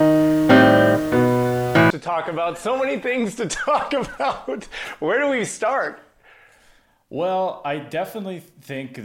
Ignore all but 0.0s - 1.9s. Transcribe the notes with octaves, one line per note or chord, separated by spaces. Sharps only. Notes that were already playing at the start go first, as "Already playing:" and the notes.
Already playing: D#3 D#4
A2 G3 C4
B2 B3
A2 E3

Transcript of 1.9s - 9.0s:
to talk about, so many things to talk about. Where do we start? Well, I definitely think